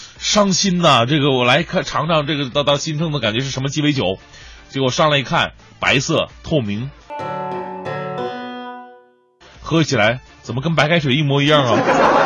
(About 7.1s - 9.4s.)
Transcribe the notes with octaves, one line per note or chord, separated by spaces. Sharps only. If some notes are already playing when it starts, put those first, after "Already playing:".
Already playing: D4
D3 F#3
F#2
D3 F#3
B3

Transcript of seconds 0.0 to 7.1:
伤心呐、这个我来看尝尝这个到到心痛的感觉是什么鸡尾酒，结果上来一看，白色透明，